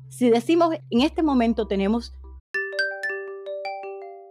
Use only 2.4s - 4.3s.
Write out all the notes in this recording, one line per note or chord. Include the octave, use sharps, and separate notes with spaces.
G4 A6
D5
G6
G5
A6
G4
G4
D5
G5
G4
F5